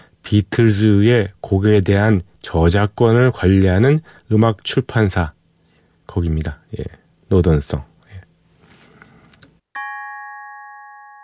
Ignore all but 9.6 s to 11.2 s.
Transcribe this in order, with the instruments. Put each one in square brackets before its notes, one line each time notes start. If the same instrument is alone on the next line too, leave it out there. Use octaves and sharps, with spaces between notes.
[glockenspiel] G#5 C#6 G#6 A#6